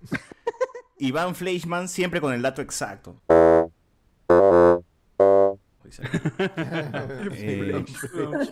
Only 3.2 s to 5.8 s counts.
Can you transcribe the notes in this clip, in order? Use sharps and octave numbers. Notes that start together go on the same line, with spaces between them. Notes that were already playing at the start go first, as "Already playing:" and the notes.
E2
F2
G2
F2
G2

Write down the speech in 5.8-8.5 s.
dice. Eh,